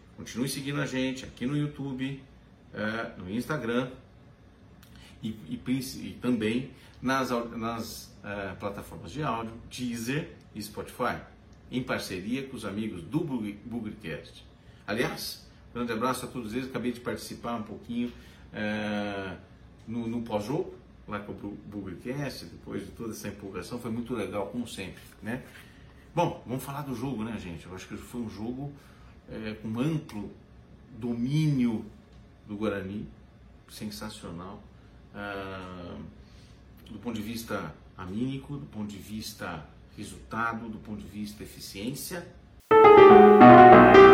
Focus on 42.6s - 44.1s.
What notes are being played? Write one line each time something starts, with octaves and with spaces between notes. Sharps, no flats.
A4
G#4
G4
G#3 F#4
B2 F#4
F4
F#4
B1
G4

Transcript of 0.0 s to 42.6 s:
Continue seguindo a gente aqui no YouTube, é, no Instagram e, e, e também nas, nas é, plataformas de áudio, Deezer e Spotify, em parceria com os amigos do Bugrecast. Aliás, um grande abraço a todos eles. Acabei de participar um pouquinho é, no, no pós-jogo, lá com o Bugrecast, depois de toda essa empolgação. Foi muito legal, como sempre, né? Bom, vamos falar do jogo, né, gente? Eu acho que foi um jogo é, com amplo domínio do Guarani, sensacional. Ah, do ponto de vista amínico, do ponto de vista resultado, do ponto de vista eficiência,